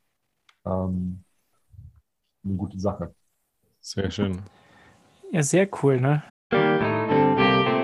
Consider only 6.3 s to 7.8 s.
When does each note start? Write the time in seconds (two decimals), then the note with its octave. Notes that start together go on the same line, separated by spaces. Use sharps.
6.52 D#3 G3 A#3 G4
6.81 A2 A3 D#4
7.09 G2 D3 G3 C4 A4
7.37 C2 C3 G3 A#3 G4
7.66 A#2 A3 C4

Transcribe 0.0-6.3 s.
ähm, eine gute Sache. Sehr schön. Ja, sehr cool, ne?